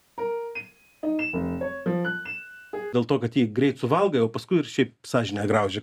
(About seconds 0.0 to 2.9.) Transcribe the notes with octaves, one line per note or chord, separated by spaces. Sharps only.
A#4
D#7
D#4
E7
F1
C#5
F3
F#6
E7
G#4